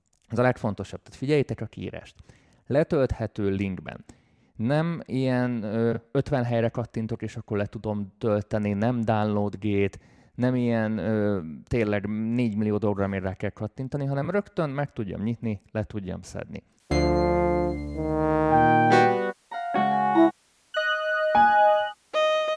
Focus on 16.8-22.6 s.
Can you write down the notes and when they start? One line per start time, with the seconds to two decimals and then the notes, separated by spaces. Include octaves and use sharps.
16.91 D2 D3 F3 C7
17.96 D#3
18.50 A#2 G5
18.90 G3 B3 F#4
19.51 F5 F#5 A#5
19.75 C#3 G#3 F#4
19.91 G#5
20.15 E4 A#5
20.74 D#5 F#6
21.35 G#5
22.14 D#5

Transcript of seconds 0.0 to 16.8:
Ez a legfontosabb. Tehát figyeljétek a kiírást. Letölthető linkben. Nem ilyen ö, 50 helyre kattintok, és akkor le tudom tölteni, nem download gate, nem ilyen ö, tényleg 4 millió dologra, amire rá kell kattintani, hanem rögtön meg tudjam nyitni, le tudjam szedni.